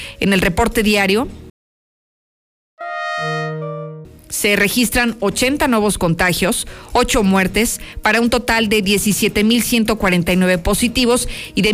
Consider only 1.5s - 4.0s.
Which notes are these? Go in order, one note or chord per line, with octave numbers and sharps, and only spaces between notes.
D#5 F5
D#3
D5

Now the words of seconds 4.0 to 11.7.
se registran 80 nuevos contagios, 8 muertes, para un total de 17.149 positivos y de